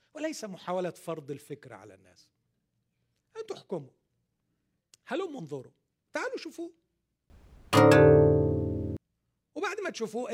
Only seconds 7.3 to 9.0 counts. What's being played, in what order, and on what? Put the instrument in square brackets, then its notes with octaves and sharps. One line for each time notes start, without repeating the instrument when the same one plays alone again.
[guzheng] A2 D3 A#4 [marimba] C#4 D#4 C5
[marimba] F2 D3 G4 [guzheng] A3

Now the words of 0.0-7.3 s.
وليس محاولة فرض الفكرة على الناس. أنتوا احكموا. هلم انظروا. تعالوا شوفوه.